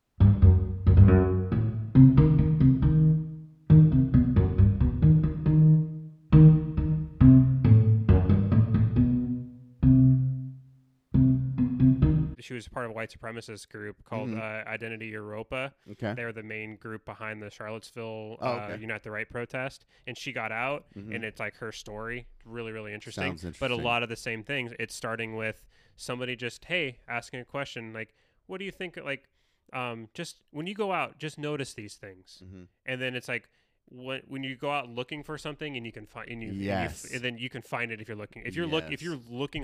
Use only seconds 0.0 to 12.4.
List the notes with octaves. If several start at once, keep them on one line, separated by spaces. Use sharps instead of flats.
G2
F#2
F#2
G2
F#2
A2
C3
D#3
D#3
C3
D#3
D#3
C3
B2
F#2
G2
B2
D#3
D#3
D#3
D#3
D#3
C3
A2
F#2
G2
A2
A2
B2
C3
C3
B2
C3
D#3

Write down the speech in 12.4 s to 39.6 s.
She was part of a white supremacist group called Mhm. uh, Identity Europa. okay. They're the main group behind the Charlottesville Oh, uh, okay. Mm-hmm. Unite the Right protest, and she got out, and it's like her story, really, really interesting. Sounds But a lot of the same things. It's starting with somebody just, hey, asking a question like, "What do you think?" Like, um, just when you go out, just notice these things, Mhm. and then it's like when when you go out looking for something and you can find and you, and you- Yes. and then you can find it if you're looking if you're look if you're looking